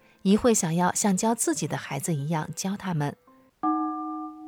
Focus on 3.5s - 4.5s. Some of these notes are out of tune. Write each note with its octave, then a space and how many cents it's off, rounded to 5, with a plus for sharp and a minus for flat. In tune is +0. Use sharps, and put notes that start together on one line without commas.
D#4 +0 F#5 +0 D6 +25